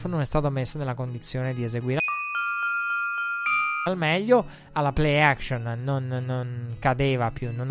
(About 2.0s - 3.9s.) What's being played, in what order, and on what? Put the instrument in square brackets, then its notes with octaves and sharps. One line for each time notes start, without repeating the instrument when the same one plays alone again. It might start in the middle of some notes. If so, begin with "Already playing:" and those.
Already playing: [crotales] D#7
D6
F6
F6
F6
F6
D#6 D7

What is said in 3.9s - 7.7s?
al meglio. Alla play action non, non cadeva più, non